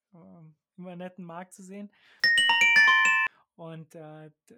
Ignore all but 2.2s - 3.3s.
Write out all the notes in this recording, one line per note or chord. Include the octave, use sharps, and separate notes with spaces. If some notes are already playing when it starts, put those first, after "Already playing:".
A#6
F#7
A#5
D7
A6
C6
E7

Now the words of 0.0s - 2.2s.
ähm, immer netten Marc zu sehen.